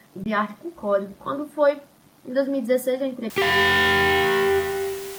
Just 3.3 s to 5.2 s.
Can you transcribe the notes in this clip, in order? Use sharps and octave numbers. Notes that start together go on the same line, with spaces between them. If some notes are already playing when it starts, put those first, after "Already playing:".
G4 F5